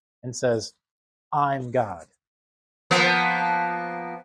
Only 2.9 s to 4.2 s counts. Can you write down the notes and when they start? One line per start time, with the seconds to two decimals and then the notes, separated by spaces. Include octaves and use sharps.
2.91 F3 A#3 B3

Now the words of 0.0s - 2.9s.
and says, I'm God.